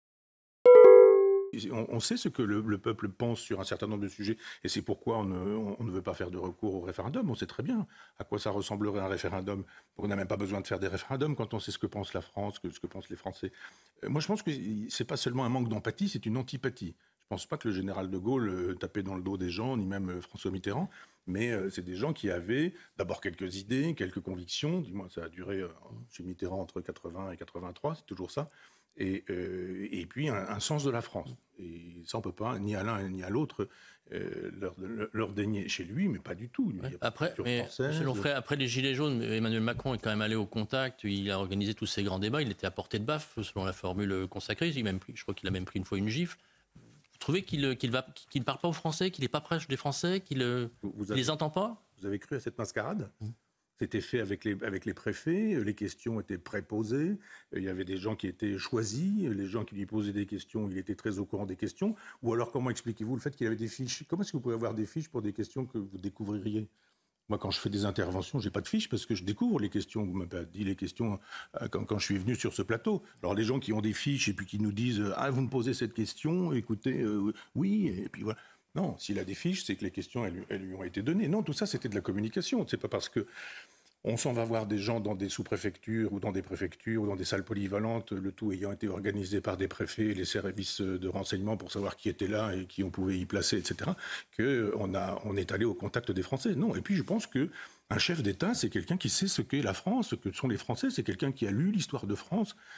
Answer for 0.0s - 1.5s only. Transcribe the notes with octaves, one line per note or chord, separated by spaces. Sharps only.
B4
A4
G4